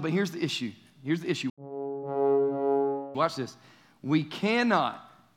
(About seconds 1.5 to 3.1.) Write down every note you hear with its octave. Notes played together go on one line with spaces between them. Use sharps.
C#3
C#3
C#3